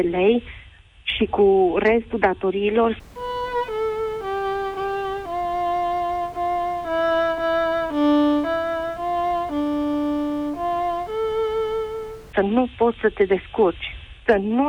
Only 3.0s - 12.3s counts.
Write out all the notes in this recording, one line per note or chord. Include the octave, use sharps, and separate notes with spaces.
B4
A4
G4
G4
F4
F4
E4
E4
D4
E4
F4
D4
F4
A4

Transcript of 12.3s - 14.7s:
să nu poți să te descurci, să nu